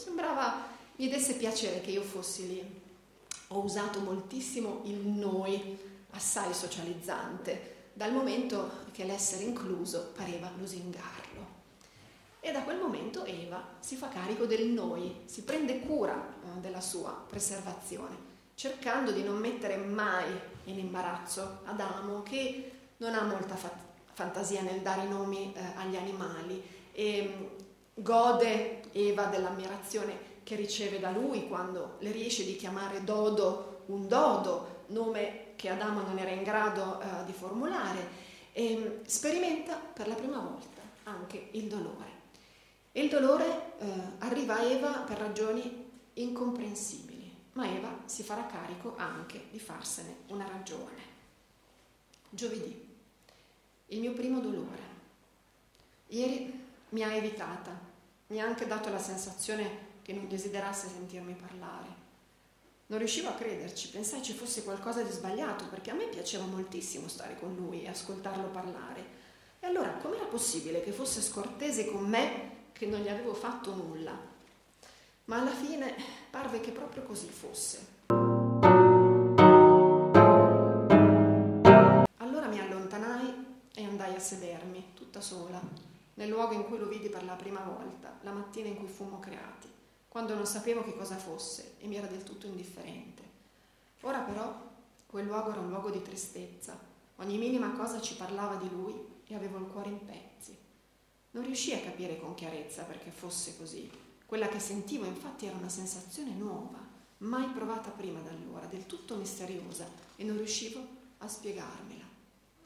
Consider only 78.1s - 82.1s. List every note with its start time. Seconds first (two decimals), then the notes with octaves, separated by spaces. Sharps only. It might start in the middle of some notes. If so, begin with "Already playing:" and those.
Already playing: A#2 G3 C4
78.63 A#2 F#3 B3 D4
79.38 D#3 F#3 B3
80.14 A2 F3 G#3 C4
80.90 G#2 E3 G3
81.65 C3 E3 G3 A#3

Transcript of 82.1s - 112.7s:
Allora mi allontanai e andai a sedermi, tutta sola, nel luogo in cui lo vidi per la prima volta, la mattina in cui fummo creati, quando non sapevo che cosa fosse e mi era del tutto indifferente. Ora però Quel luogo era un luogo di tristezza. Ogni minima cosa ci parlava di lui e avevo il cuore in pezzi. Non riuscii a capire con chiarezza perché fosse così. Quella che sentivo infatti era una sensazione nuova, mai provata prima da allora, del tutto misteriosa e non riuscivo a spiegarmela.